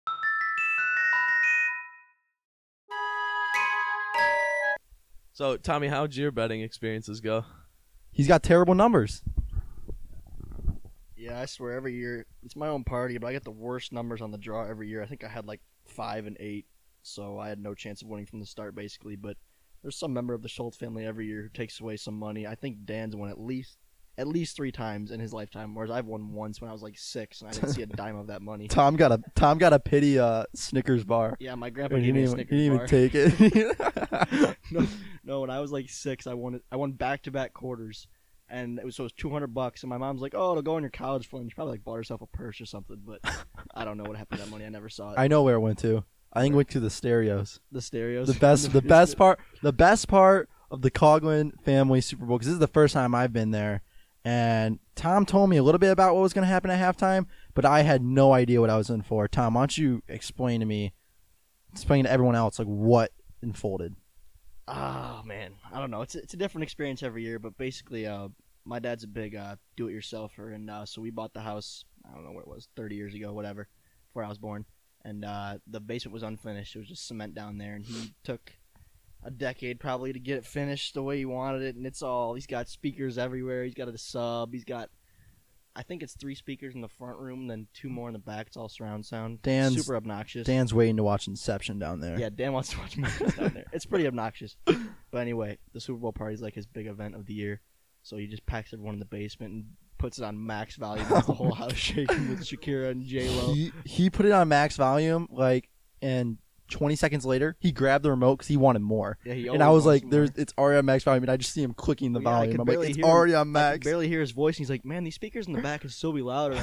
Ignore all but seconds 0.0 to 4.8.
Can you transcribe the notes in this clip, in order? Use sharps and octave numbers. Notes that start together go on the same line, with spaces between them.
E6
A6
B6
E7
F#6
A#6
B5
A#6
D#7
G#4 B5
C6 D#6 B6 C#7 D#7
D5 D#5 A#5 B5 G#6 B6
G#5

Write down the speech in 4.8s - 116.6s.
So Tommy, how'd your betting experiences go? He's got terrible numbers. Yeah, I swear every year it's my own party, but I get the worst numbers on the draw every year. I think I had like five and eight, so I had no chance of winning from the start basically. But there's some member of the Schultz family every year who takes away some money. I think Dan's won at least at least three times in his lifetime, whereas I've won once when I was like six and I didn't see a dime of that money. Tom got a Tom got a pity uh Snickers bar. Yeah, my grandpa He gave me a didn't, even, Snickers he didn't even take it. no, no, when I was like six, I won it. I won back to back quarters, and it was so it was two hundred bucks. And my mom's like, "Oh, it'll go on your college fund." She probably like bought herself a purse or something, but I don't know what happened to that money. I never saw it. I know where it went to. I think it went to the stereos. the stereos. the best the best part the best part of the Coughlin family Super Bowl because this is the first time I've been there, and Tom told me a little bit about what was going to happen at halftime, but I had no idea what I was in for. Tom, why don't you explain to me, explain to everyone else like what unfolded? Oh man, I don't know. It's a, it's a different experience every year, but basically, uh, my dad's a big uh, do-it-yourselfer, and uh, so we bought the house. I don't know what it was, thirty years ago, whatever, before I was born, and uh, the basement was unfinished. It was just cement down there, and he took a decade probably to get it finished the way he wanted it, and it's all. He's got speakers everywhere. He's got a sub. He's got. I think it's three speakers in the front room, then two more in the back. It's all surround sound. Dan's- super obnoxious. Dan's waiting to watch Inception down there. Yeah, Dan wants to watch movies down there. It's pretty obnoxious. But anyway, the Super Bowl party is like his big event of the year. So he just packs everyone in the basement and puts it on max volume. The whole house shaking with Shakira and J Lo. He he put it on max volume like, and 20 seconds later he grabbed the remote because he wanted more. Yeah, he And I was like, "There's more. it's already on max volume," and I just see him clicking the Yeah, I volume. I'm like, "It's already on I could max." barely hear his voice. And he's like, "Man, these speakers in the back can still be louder." And I